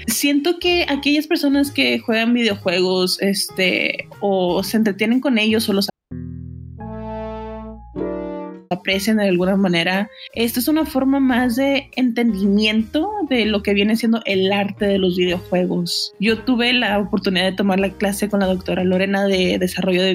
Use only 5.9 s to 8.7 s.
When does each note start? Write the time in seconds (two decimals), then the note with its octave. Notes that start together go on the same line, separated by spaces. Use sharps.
6.11 E2 B2
6.80 A#1 A3 G#5
7.96 F#3 D4 E4 A#4